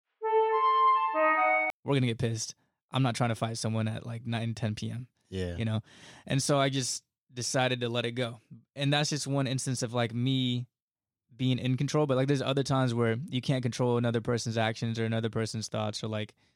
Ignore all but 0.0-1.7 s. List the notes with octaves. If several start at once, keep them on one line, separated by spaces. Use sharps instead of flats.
A4
C6
A5
D#4
F#5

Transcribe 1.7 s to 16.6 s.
We're gonna get pissed. I'm not trying to fight someone at like 9, 10 p.m. yeah. You know? And so I just decided to let it go. And that's just one instance of like me being in control, but like there's other times where you can't control another person's actions or another person's thoughts or like